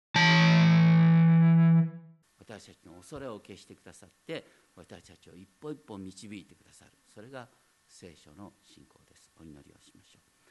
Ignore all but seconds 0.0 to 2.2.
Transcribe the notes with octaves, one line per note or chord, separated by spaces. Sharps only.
E3 A5